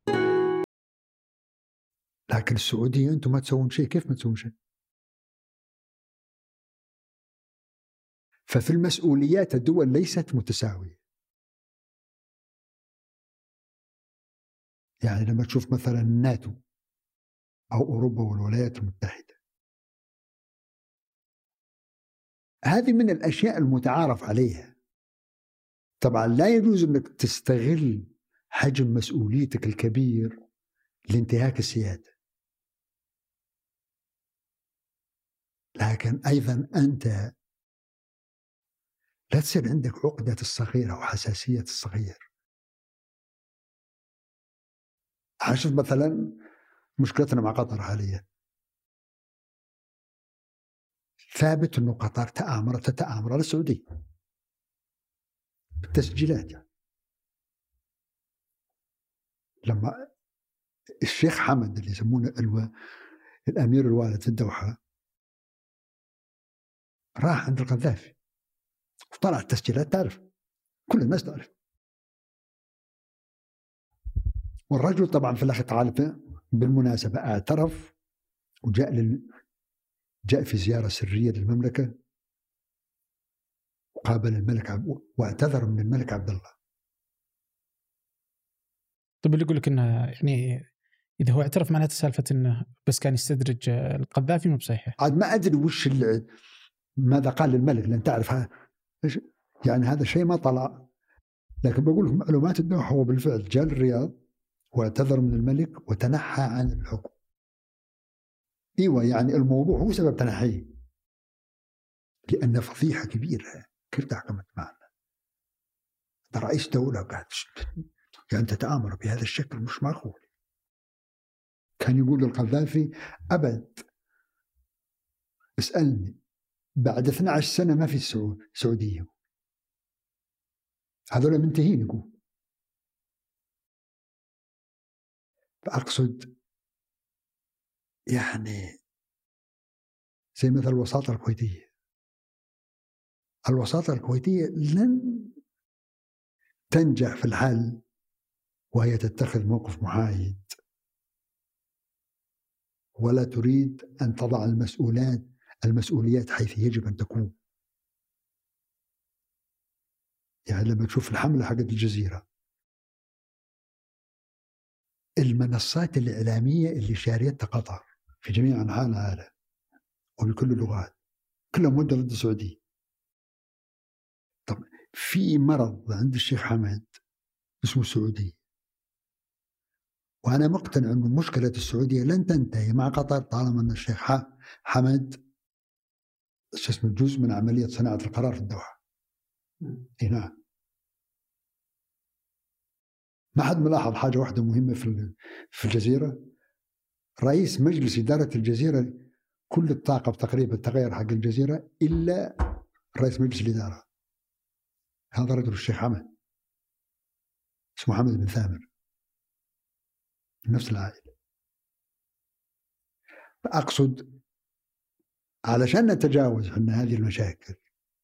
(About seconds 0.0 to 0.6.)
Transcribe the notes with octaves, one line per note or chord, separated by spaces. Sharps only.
G#4
E3 F#4